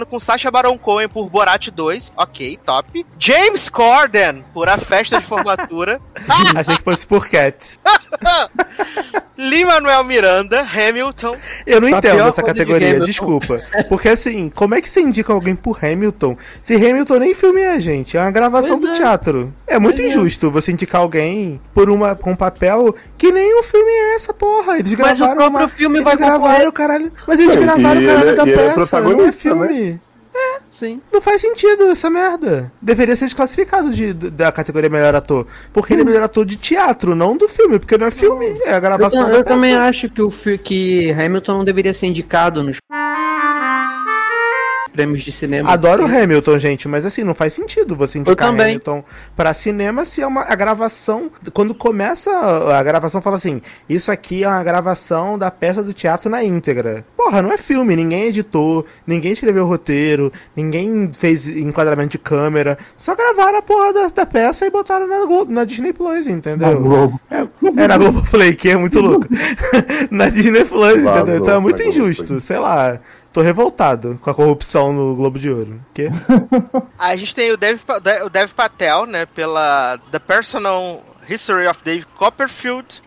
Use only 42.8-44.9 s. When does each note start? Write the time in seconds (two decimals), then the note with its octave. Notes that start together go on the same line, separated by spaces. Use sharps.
42.92 D4 A#5
43.14 D#4 C6
43.37 D4 D6
43.54 D4
43.60 C4 D#6
43.68 C6
43.76 D6
43.83 D#6
44.06 A4 D6
44.30 A#4 A#5
44.52 C5